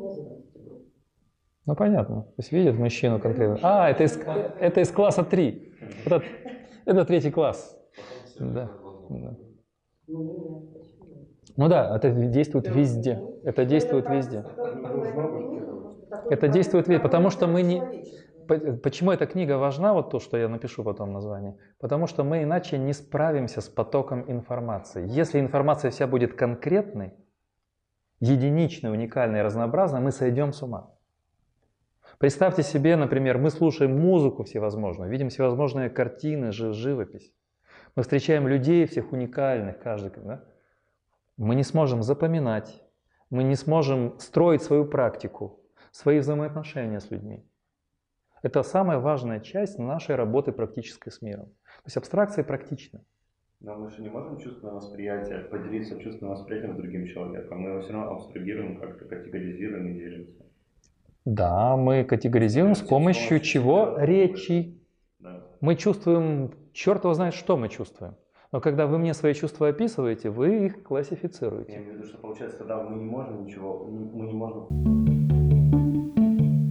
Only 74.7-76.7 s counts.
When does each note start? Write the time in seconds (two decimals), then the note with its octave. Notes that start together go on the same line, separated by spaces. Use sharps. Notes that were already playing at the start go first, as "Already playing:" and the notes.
Already playing: D2
74.86 A3
75.07 D3
75.30 D2
75.51 D3
75.73 D4
75.95 D4
76.17 A3
76.39 D3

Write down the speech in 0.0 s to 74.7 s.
называть эти группы. Ну понятно. То есть видят мужчину конкретно. А, это из, это из класса 3. Это, это третий класс. Да. Да. Ну? Ну да, это действует везде. Это действует везде. Это действует везде, потому что мы не... По- Почему эта книга важна, вот то, что я напишу потом название? Потому что мы иначе не справимся с потоком информации. Если информация вся будет конкретной, единичной, уникальной, разнообразной, мы сойдем с ума. Представьте себе, например, мы слушаем музыку всевозможную, видим всевозможные картины, жи- живопись. Мы встречаем людей всех уникальных, каждый, да? Мы не сможем запоминать, мы не сможем строить свою практику, свои взаимоотношения с людьми. Это самая важная часть нашей работы практической с миром. То есть абстракция практична. Но мы же не можем чувственное восприятие, поделиться чувственным восприятием с другим человеком. Мы его все равно абстрагируем, как-то категоризируем и делимся. Да, мы категоризируем с помощью чего? Речи. Да. Мы чувствуем, черт его знает, что мы чувствуем. Но когда вы мне свои чувства описываете, вы их Я классифицируете. имею в виду, что получается, тогда мы не можем ничего, мы не можем